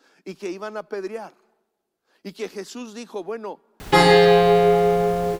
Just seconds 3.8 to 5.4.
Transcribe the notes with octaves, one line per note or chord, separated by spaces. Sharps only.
F3 G#4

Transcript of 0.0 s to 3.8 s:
y que iban a apedrear? Y que Jesús dijo, bueno,